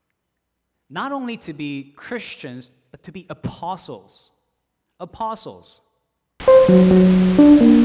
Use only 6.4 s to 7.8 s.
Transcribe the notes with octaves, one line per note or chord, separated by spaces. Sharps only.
C5
F#3
F#3
D4
A#3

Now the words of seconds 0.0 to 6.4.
not only to be Christians, but to be apostles. Apostles.